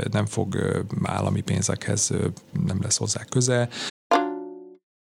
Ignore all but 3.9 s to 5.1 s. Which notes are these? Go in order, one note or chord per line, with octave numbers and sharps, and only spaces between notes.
F#3 D4 F4